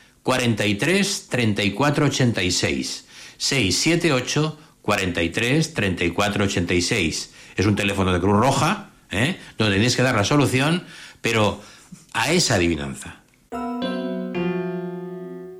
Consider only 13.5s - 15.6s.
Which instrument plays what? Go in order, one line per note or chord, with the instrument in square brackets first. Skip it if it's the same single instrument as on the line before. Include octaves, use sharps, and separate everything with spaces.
[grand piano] B3 [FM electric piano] A#4 F5 E6
[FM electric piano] F#3 C4 E5 [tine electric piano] C5
[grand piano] F3 [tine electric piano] F#4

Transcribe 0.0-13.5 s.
43 34 86. 678 43 34 86. Es un teléfono de Cruz Roja, ¿eh? donde tenéis que dar la solución, pero a esa adivinanza.